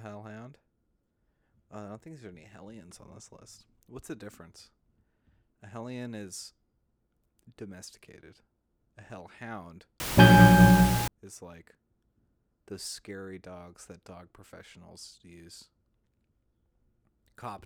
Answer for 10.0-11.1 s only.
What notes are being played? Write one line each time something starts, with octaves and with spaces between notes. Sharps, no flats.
A#1 F#3 G#5 G6